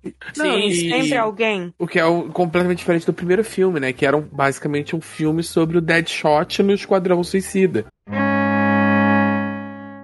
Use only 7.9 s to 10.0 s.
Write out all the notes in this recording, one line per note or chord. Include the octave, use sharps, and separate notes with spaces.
G#2 C#4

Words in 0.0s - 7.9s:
Sim, sempre alguém. O que é completamente diferente do primeiro filme, né? Que era um, basicamente um filme sobre o Deadshot no Esquadrão Suicida.